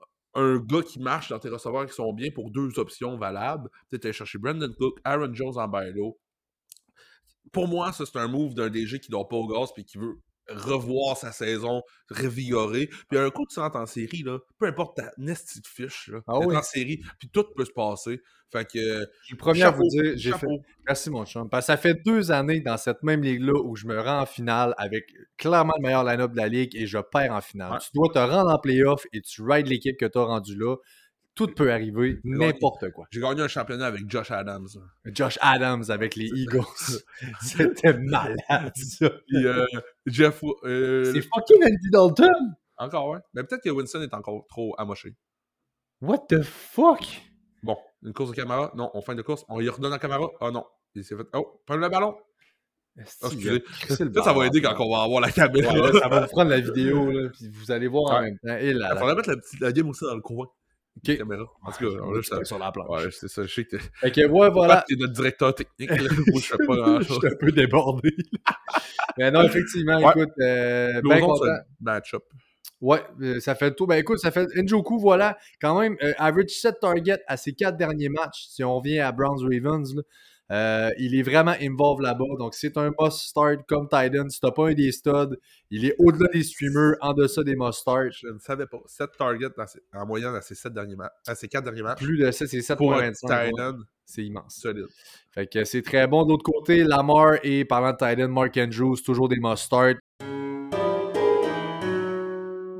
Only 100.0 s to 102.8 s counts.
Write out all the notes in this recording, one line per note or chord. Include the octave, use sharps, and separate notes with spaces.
C#3
F3 G3 E4 G4 D5
E4 G4 G#4 A#4 C5
E3 D#4 E4
F#3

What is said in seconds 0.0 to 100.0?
un gars qui marche dans tes receveurs qui sont bien pour deux options valables. Tu sais, chercher Brandon Cook, Aaron Jones en bailo, pour moi, ça, c'est un move d'un DG qui dort pas au gaz puis qui veut revoir sa saison revigorée. Puis un coup, tu rentres en série, là, peu importe ta nestie de fiche, là, ah en série, puis tout peut se passer. Fait que. Je suis premier à vous dire, j'ai fait. Merci, mon chum. Parce que ça fait deux années dans cette même ligue-là où je me rends en finale avec clairement le meilleur line-up de la ligue et je perds en finale. Tu dois te rendre en playoff et tu rides l'équipe que tu as rendue là tout peut arriver, n'importe quoi. J'ai gagné un championnat avec Josh Adams. Josh Adams avec les Eagles. C'était malade, ça. Euh, Jeff. Euh, c'est fucking Andy Dalton! Encore, ouais. Mais peut-être que Winston est encore trop amoché. What the fuck? Bon, une course de caméra. Non, on fait une course. On y redonne la caméra. Ah oh, non. Il s'est fait. Oh, prends le ballon. Oh, excusez. Ça, ça va aider quand on va avoir la caméra. ça va vous prendre la vidéo, là, puis vous allez voir en même temps. Il faudrait mettre la, petite, la game aussi dans le coin. OK. Caméra. En tout cas, là, je sur la planche. Ouais, c'est ça. Je sais que t'es. Ok, ouais, voilà. T'es notre directeur technique. Là, je fais pas grand chose. je suis un peu débordé. Mais non, effectivement, écoute. Euh, ben content. Match-up. Ouais, euh, ça fait tout. Ben écoute, ça fait Njoku, voilà, quand même, euh, average 7 targets à ses quatre derniers matchs. Si on revient à Browns Ravens, là, euh, il est vraiment involved là-bas. Donc, c'est un must start comme Titan. Si t'as pas un des studs, il est au-delà des streamers, en deçà des must start. Je ne savais pas. 7 targets en moyenne à ses, 7 derniers matchs. À ses 4 derniers matchs. Plus de 7, c'est 7.25. C'est immense. Solide. Fait que c'est très bon. De l'autre côté, Lamar et parlant de Titan, Mark Andrews, toujours des must start.